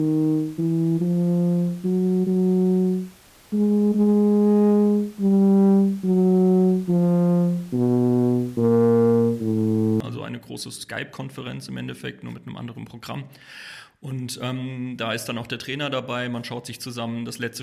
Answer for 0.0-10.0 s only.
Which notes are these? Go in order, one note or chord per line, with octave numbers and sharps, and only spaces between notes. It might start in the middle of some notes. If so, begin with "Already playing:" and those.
Already playing: D#3
E3
F3
F#3
F#3
G#3
G#3
G3
F#3
F3
B2
A#2
A2